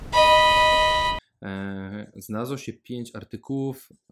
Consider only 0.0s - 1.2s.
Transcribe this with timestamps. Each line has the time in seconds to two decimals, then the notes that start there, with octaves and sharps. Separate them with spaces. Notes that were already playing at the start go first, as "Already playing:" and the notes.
0.13 D#5 B5